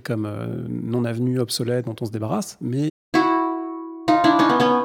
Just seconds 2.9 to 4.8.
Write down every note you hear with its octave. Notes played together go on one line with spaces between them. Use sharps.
E4 F#4
D#4 F4
D4 E4
C#4 D#4
B3
B3 C#4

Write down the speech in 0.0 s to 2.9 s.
comme euh, non avenu, obsolète, dont on se débarrasse, mais